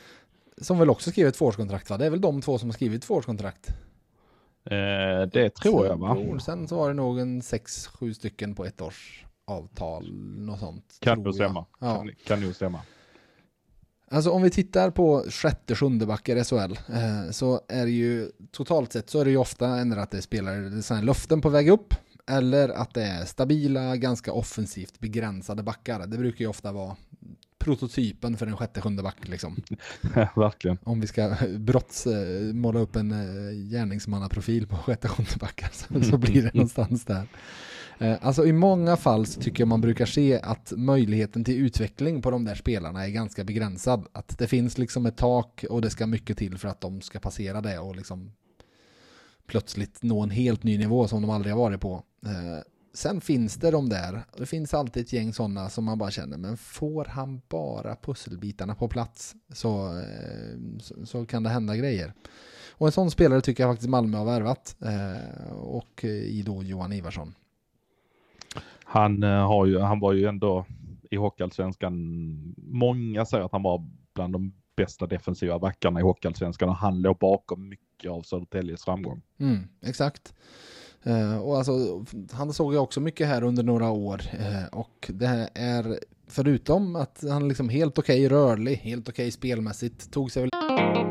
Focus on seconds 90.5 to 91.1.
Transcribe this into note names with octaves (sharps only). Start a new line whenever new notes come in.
F4
D#4
C4
G#2 F3 G#3 A#3
A#3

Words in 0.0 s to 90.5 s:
Som väl också skrev ett tvåårskontrakt va? Det är väl de två som har skrivit tvåårskontrakt? Eh, det tror jag va? Sen så var det nog en sex, sju stycken på ett års avtal, något sånt. Kan nog stämma. Ja. Kan, kan nog stämma. Alltså om vi tittar på sjätte, sjunde backar i SHL eh, så är det ju totalt sett så är det ju ofta ändå att det spelar sådana här luften på väg upp eller att det är stabila, ganska offensivt begränsade backar. Det brukar ju ofta vara prototypen för en sjätte, sjunde back liksom. Verkligen. Om vi ska brotts, eh, måla upp en eh, gärningsmannaprofil på sjätte, sjunde backar så, så blir det någonstans där. Eh, Alltså i många fall så tycker jag man brukar se att möjligheten till utveckling på de där spelarna är ganska begränsad. Att det finns liksom ett tak och det ska mycket till för att de ska passera det och liksom plötsligt nå en helt ny nivå som de aldrig har varit på. Sen finns det de där, det finns alltid ett gäng sådana som man bara känner, men får han bara pusselbitarna på plats så, eh, så, så kan det hända grejer. Och en sån spelare tycker jag faktiskt Malmö har värvat eh, och eh, i då Johan Ivarsson. Han, har ju, han var ju ändå i Hockeyallsvenskan. Många säger att han var bland de bästa defensiva backarna i Hockeyallsvenskan och han låg bakom mycket av Södertäljes framgång. Mm, exakt. Eh, och alltså, han såg jag också mycket här under några år eh, och det här är förutom att han liksom helt okej rörlig, helt okej spelmässigt, tog sig väl